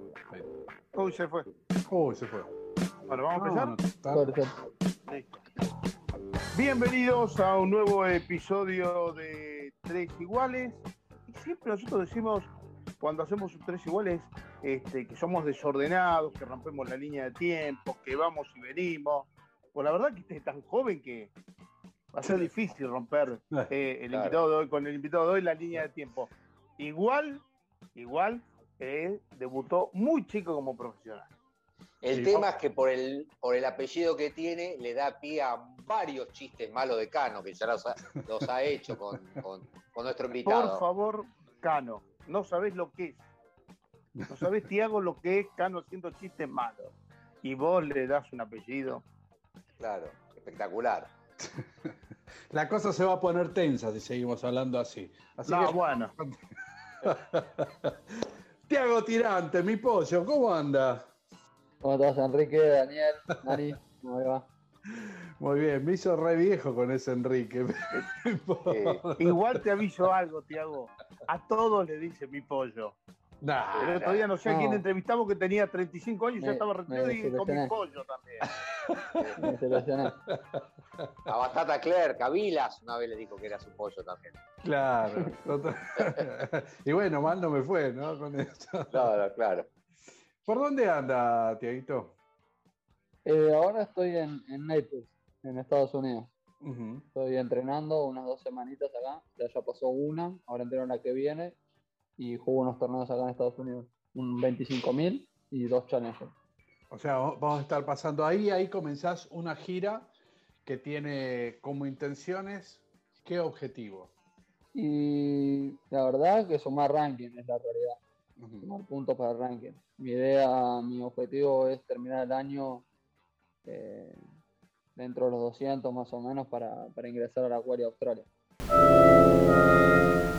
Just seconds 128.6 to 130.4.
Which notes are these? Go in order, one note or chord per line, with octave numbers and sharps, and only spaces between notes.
F2 C#3 E3 D5 E5
D#5 F5